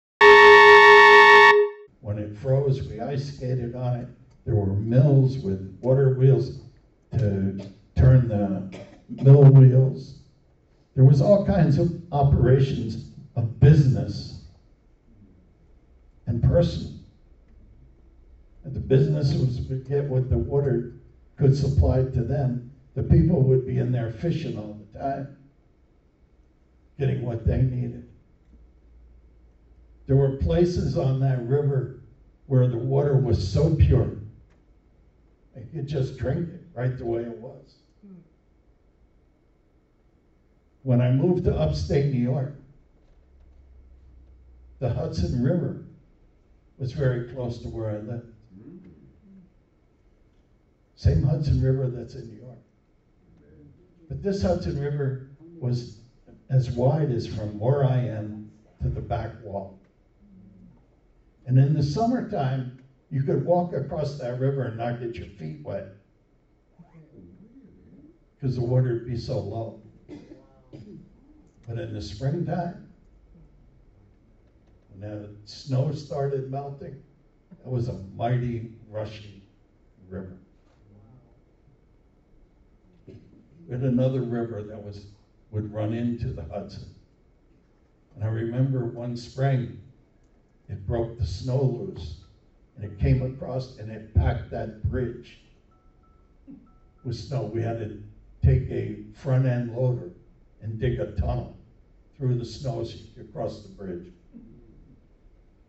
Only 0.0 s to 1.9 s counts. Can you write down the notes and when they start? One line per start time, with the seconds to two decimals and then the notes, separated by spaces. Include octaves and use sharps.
0.21 G#4 A5 A#5 C#6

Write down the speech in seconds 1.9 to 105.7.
When it froze, we ice skated on it. There were mills with water wheels to turn the mill wheels. There was all kinds of operations of business and person. And the businesses would get what the water could supply to them. The people would be in there fishing all the time getting what they needed. There were places on that river where the water was so pure, they could just drink it right the way it was. When I moved to upstate New York, the Hudson River was very close to where I lived. Same Hudson River that's in New York. But this Hudson River was as wide as from where I am to the back wall. And in the summertime, you could walk across that river and not get your feet wet because the water would be so low. But in the springtime, when the snow started melting, that was a mighty rushing river. We had another river that was would run into the Hudson. And I remember one spring, it broke the snow loose and it came across and it packed that bridge with snow. We had to take a front end loader and dig a tunnel through the snow so you could cross the bridge.